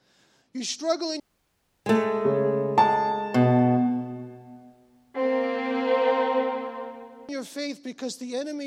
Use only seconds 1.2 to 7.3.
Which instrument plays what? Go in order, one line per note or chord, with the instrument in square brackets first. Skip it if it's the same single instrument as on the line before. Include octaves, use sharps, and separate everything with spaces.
[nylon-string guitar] G#3 A3
[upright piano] C#3
[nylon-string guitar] G#3 [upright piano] A5
[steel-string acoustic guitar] B2
[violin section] A#3 C4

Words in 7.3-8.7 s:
your faith because the enemy